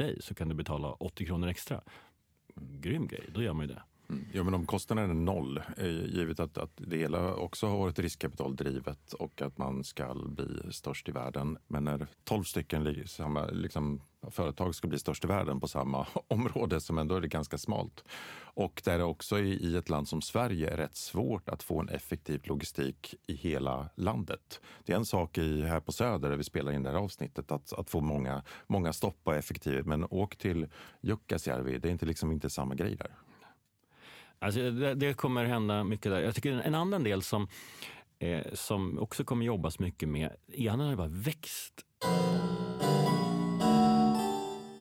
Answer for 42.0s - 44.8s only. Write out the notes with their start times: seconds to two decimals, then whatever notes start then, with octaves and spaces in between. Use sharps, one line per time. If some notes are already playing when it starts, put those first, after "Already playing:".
42.02 F2 B2 D#3 B4 C5
42.33 B1
42.80 D3 D#3 G3 F4 B4 D5
43.05 A#1 B5 C#6
43.60 D2 D3 D#3 E4 F#4
44.15 G4 A5